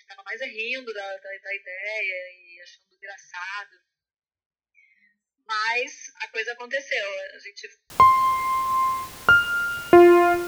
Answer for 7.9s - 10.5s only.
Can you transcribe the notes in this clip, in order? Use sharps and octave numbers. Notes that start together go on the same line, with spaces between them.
C6
F6
F4